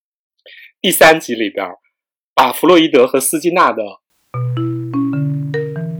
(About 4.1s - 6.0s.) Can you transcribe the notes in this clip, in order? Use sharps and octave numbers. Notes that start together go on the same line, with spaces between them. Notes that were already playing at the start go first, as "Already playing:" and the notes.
B2
E4
C#4
D3
A#4
E3